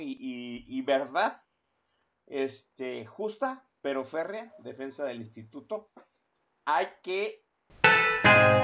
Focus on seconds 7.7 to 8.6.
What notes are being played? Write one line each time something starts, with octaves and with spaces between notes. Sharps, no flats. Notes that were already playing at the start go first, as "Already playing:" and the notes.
A4 B4 A5
G#2 B2 G#3 C4 G#4 C5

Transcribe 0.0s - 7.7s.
Y, verdad, este, justa, pero férrea, defensa del instituto. Hay que